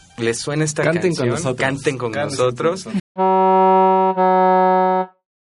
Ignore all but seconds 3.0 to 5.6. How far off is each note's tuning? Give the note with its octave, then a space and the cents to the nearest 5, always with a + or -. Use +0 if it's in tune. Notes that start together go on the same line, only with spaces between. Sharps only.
F#3 +35
F#3 +5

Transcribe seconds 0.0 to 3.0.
les suena esta Canten con canción, nosotros. canten con Canten con nosotros.